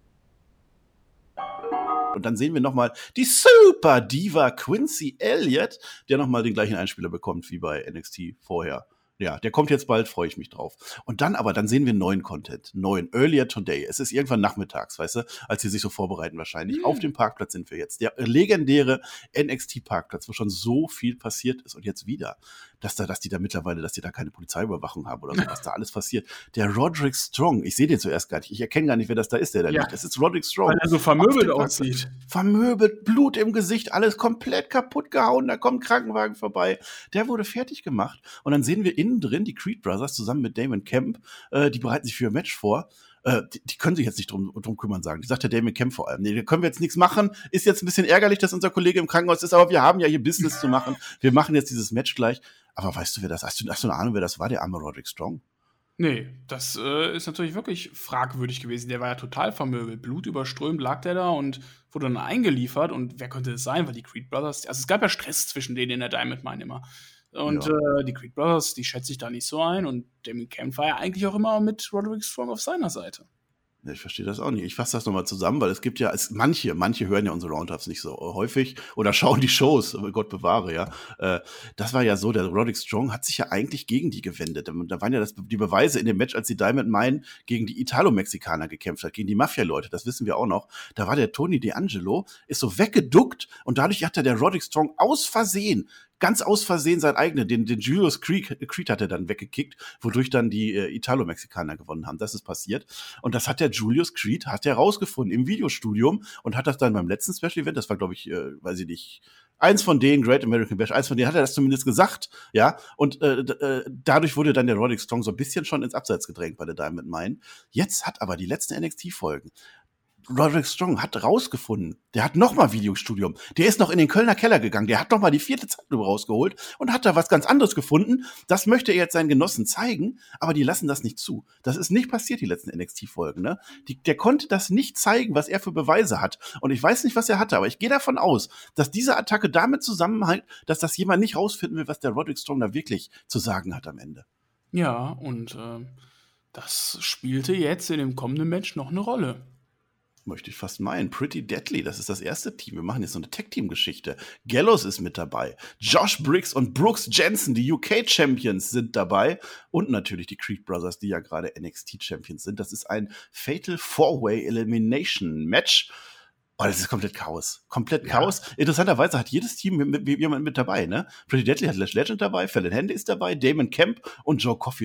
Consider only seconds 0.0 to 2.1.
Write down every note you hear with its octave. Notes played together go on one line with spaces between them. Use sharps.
D5 G5 C#6 D6
G#4 A#4
D#4 G4 F#5 G5 B5 C#6
F#5 D6 D#6